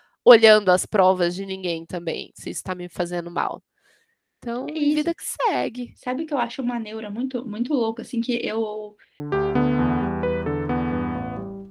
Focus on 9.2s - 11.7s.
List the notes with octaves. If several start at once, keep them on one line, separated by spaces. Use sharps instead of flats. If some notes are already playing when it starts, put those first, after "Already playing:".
Already playing: D3
D2 G4
D3 B3
E2
G3
E2 B4
D3 A4
E2 B3
G2
A1
G3